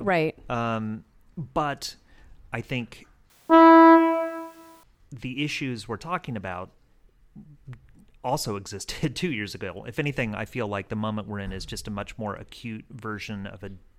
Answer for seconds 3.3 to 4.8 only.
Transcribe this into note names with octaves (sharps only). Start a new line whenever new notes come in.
E4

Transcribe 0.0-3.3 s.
right Um, but I think